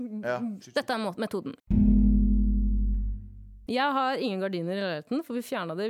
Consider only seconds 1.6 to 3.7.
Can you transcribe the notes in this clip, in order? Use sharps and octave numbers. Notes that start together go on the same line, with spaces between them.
G1 G#3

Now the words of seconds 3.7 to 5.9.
Jeg har ingen gardiner i leiligheten, for vi fjerna det.